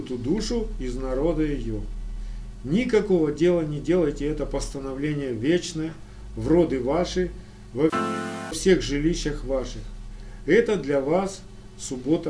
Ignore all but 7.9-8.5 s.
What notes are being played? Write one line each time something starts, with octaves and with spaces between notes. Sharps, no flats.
G#2 F3 A3 C4 E6